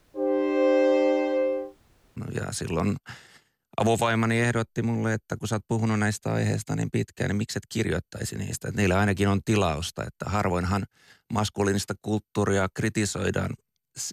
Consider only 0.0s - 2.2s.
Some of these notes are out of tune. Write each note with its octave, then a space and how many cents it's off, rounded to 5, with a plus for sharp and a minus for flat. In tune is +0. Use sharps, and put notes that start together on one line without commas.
D4 +35 G4 +0 C5 +0